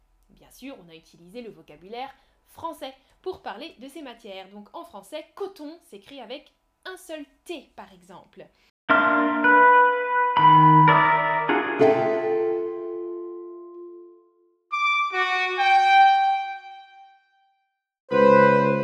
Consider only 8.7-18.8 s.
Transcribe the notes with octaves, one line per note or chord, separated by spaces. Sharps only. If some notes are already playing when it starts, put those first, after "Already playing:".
A#3 D4 E5 C6 F6
B4
D#3 B5
A#4 D5 E5 A#5 D#6
D4 F4 F#4 G#4
F4 G#4 A4 E5 F#5 G5
D6
F#4
G5
C#2 B4 C5